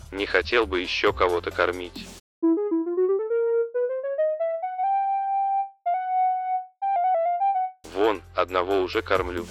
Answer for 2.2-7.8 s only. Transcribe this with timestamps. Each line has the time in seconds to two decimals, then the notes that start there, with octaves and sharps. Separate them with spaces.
2.42 E4
2.57 G#4
2.71 E4
2.86 F4
2.97 F#4
3.09 G4
3.19 A4
3.30 A#4
3.74 B4
3.89 C5
4.03 C#5
4.18 D#5
4.40 E5
4.62 F#5
4.78 F#5
4.84 G5
5.86 F5
5.94 F#5
6.82 G5
6.96 F5
7.04 F#5
7.14 E5
7.26 F5
7.40 G5
7.55 F#5